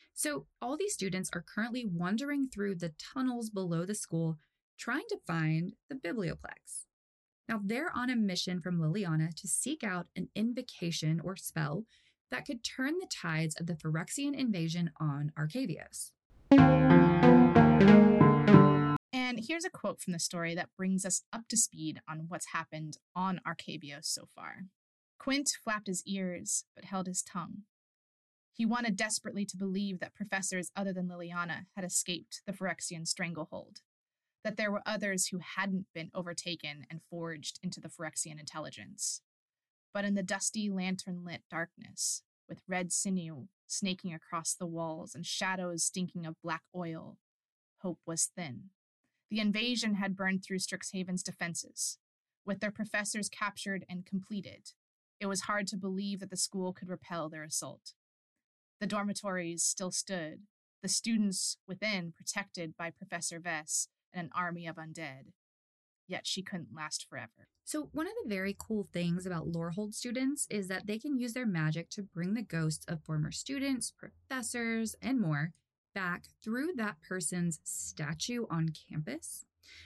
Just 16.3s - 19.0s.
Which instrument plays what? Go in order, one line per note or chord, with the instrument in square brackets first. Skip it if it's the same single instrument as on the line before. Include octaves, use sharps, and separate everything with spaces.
[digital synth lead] C#4
[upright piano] D#2 [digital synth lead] C4
[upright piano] F3
[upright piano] F3 [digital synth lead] B3
[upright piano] D#2 [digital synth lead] A#3
[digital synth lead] G3
[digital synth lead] G#3 [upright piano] A#3
[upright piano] D3
[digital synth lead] G#3
[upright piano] D3 [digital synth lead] G3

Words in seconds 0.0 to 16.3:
So, all these students are currently wandering through the tunnels below the school trying to find the Biblioplex. Now, they're on a mission from Liliana to seek out an invocation or spell that could turn the tides of the Phyrexian invasion on Arcavios.